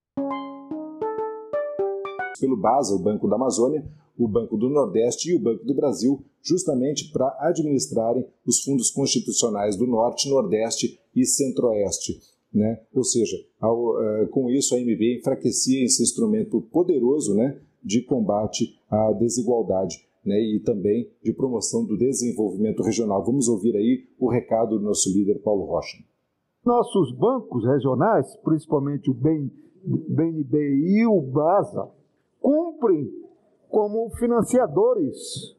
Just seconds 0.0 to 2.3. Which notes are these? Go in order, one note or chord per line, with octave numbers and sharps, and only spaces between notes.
C#4
C6
D#4
A4
A4
D5
G4
D6
F#5